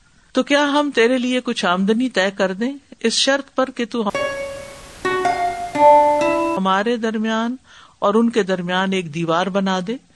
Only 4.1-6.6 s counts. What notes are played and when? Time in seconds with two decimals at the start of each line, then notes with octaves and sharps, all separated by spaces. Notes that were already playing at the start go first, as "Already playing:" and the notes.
4.15 C#5
5.05 F#4
5.25 F5
5.75 D4
6.21 E4